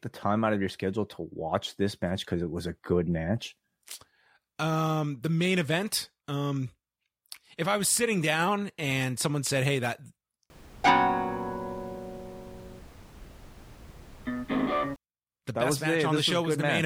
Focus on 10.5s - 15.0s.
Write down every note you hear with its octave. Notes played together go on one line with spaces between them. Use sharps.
A#2 F#3 B3 C#4 F#5 G5
B2
D#2 G#2 B2 D#3 G#3 C4
D4 F#4 A#4 C5 D5
C#3